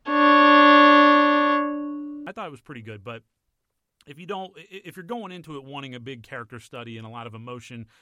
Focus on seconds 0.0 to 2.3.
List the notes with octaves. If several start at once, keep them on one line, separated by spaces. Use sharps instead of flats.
D4 C#5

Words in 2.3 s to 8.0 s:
I thought it was pretty good, but if you don't if you're going into it wanting a big character study and a lot of emotion